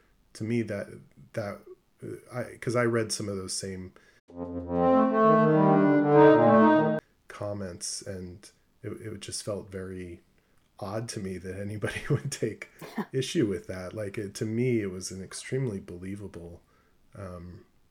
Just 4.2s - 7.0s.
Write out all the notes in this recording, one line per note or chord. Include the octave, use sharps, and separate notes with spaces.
F2
F2
F2
C4
A3
A3
D#3
D#3
G3
D4
D3
D3
D#4
A#2
A3
D#4
D#3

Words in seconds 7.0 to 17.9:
comments and it, it just felt very odd to me that anybody would take issue with that. Like it, to me it was an extremely believable um,